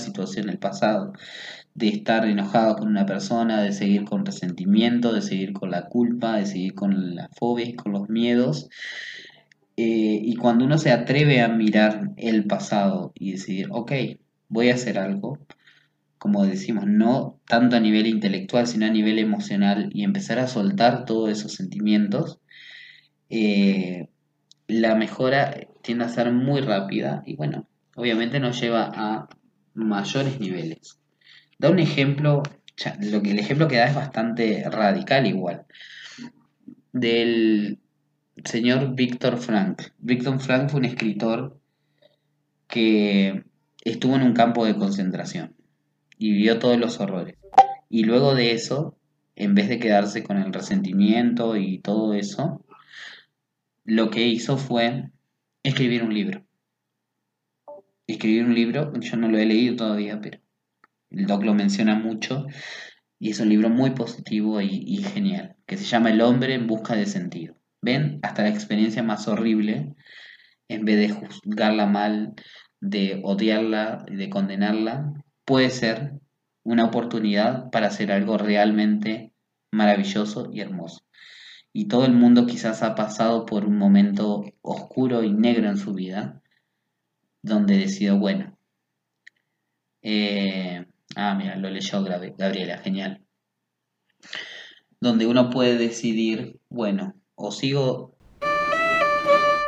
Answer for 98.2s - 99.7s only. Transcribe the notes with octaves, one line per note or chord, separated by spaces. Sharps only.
D5
E5
D5
D5